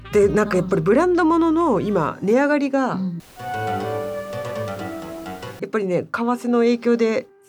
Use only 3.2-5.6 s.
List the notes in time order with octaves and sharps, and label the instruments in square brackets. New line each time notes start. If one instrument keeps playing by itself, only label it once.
[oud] B2 [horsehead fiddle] F#5
[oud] A2
G2
A2
[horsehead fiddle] D5
[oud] B2
B2
A2
G2
[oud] F#2 [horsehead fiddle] E4
[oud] E2
F#2
B2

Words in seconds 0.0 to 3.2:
でなんかやっぱりブランド物の今値上がりがうん。